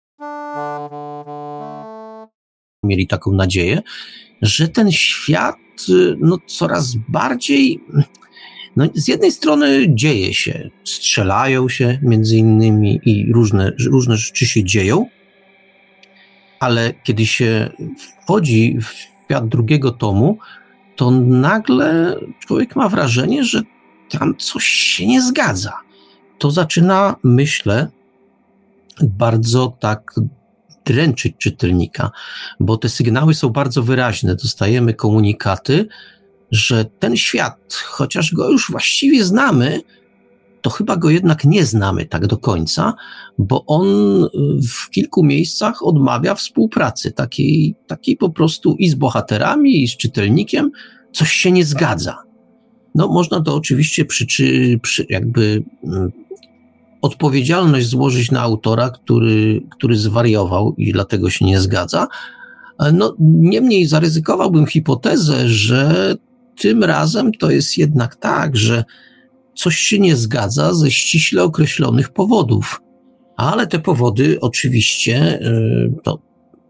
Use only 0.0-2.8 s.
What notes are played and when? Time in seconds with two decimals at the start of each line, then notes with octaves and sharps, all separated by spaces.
0.20 D4
0.55 D3
0.90 D3
1.25 D3
1.60 A3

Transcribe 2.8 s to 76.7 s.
mieli taką nadzieję, że ten świat Y, no, coraz bardziej. No, z jednej strony dzieje się, strzelają się między innymi i różne, różne rzeczy się dzieją, ale kiedy się wchodzi w świat drugiego tomu, to nagle człowiek ma wrażenie, że tam coś się nie zgadza. To zaczyna, myślę, bardzo tak dręczyć czytelnika, bo te sygnały są bardzo wyraźne. Dostajemy komunikaty, że ten świat, chociaż go już właściwie znamy, to chyba go jednak nie znamy tak do końca, bo on w kilku miejscach odmawia współpracy, takiej, takiej po prostu i z bohaterami, i z czytelnikiem, coś się nie zgadza. No, można to oczywiście przyczy, przy, jakby mm, odpowiedzialność złożyć na autora, który, który zwariował i dlatego się nie zgadza. No, niemniej zaryzykowałbym hipotezę, że tym razem to jest jednak tak, że coś się nie zgadza ze ściśle określonych powodów. Ale te powody oczywiście to